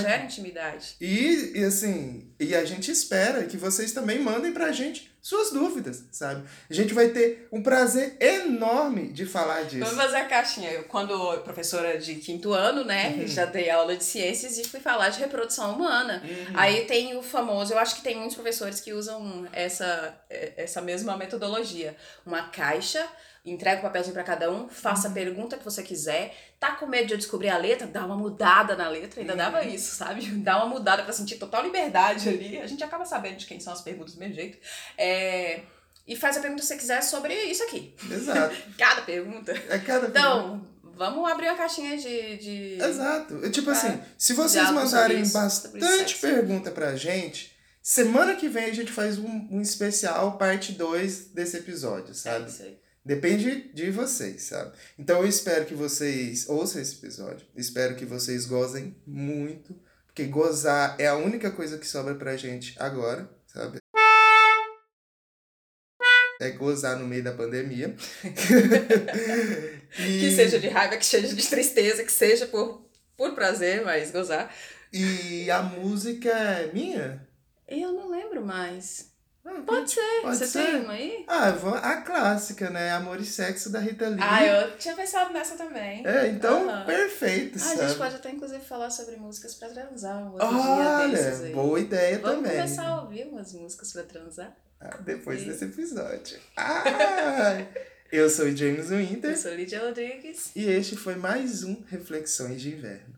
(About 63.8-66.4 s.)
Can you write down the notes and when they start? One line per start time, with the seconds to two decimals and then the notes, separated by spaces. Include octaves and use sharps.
63.97 A4
66.03 B4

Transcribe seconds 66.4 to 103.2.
É gozar no meio da pandemia. E- Que seja de raiva, que seja de tristeza, que seja por, por prazer, mas gozar. E a música é minha? Eu não lembro mais. Ah, Pode ser. Pode Você ser. tem uma aí? Ah, vou- a clássica, né? Amor e Sexo da Rita Lee. Ah, eu tinha pensado nessa também. É, então, perfeito, Ah, sabe? a gente pode até, inclusive, falar sobre músicas pra transar um outro dia desses Olha, aí. boa ideia Vamos também. começar a ouvir umas músicas pra transar? Ah, depois E- desse episódio. Ah, eu sou o James Winter Eu sou Lídia Rodrigues. e este foi mais um Reflexões de Inverno.